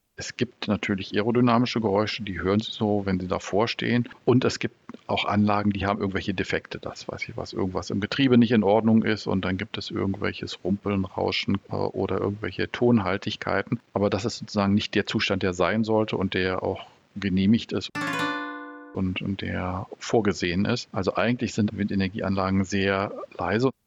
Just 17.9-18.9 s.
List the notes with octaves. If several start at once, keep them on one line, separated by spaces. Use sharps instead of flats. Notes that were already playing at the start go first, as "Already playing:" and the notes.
D4
C#4
F4
B4
D4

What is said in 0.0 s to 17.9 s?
Es gibt natürlich aerodynamische Geräusche, die hören Sie so, wenn Sie davor stehen. Und es gibt auch Anlagen, die haben irgendwelche Defekte. Das weiß ich was, irgendwas im Getriebe nicht in Ordnung ist und dann gibt es irgendwelches Rumpeln, Rauschen äh, oder irgendwelche Tonhaltigkeiten. Aber das ist sozusagen nicht der Zustand, der sein sollte und der auch genehmigt ist